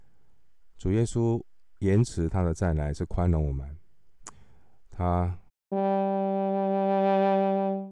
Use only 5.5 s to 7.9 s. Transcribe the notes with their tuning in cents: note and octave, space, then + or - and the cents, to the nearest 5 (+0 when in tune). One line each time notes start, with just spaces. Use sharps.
G3 -10